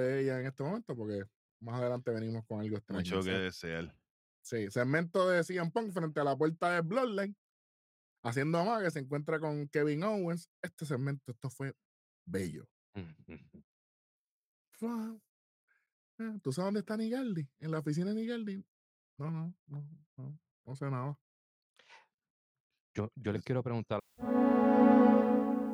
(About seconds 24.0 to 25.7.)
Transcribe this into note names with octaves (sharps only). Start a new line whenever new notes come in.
A3 B3 C#4